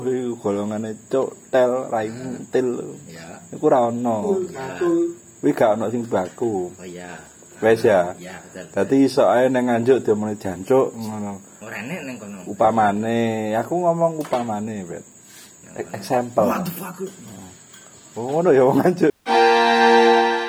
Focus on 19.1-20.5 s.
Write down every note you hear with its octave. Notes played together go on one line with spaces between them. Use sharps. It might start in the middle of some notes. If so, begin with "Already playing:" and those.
A#3 F4 G5 A5 B6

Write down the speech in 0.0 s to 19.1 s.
iku golongane cuk tel raimu til. Ya. Iku ora ono. aku Kuwi gak ono sing baku. Oh iya. Wes ya. Ya, betul. Dadi iso ae nang nganjuk diomongni jancuk ngono. Ora nek ning kono. Upamane, aku ngomong upamane, Bet. E- Example. What the fuck? Oh, ngono ya wong nganjuk